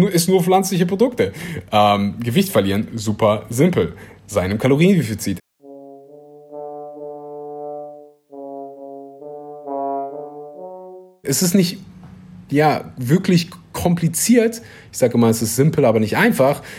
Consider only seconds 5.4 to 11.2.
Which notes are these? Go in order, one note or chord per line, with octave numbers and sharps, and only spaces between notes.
C#3
D3
D3
D3
C#3
C#3
D3
C#3
D3
F#3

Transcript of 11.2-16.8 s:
Es ist nicht ja, wirklich kompliziert. Ich sage immer, es ist simpel, aber nicht einfach.